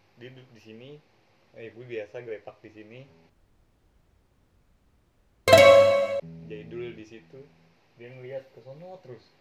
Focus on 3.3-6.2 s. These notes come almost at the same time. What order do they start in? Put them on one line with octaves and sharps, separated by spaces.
C5 E5 C#5